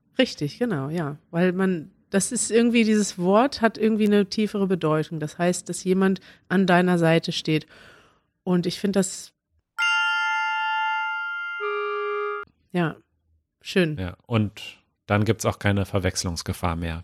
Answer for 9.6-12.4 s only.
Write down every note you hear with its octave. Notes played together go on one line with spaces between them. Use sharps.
A5 F6 C7 F7
G#4 D6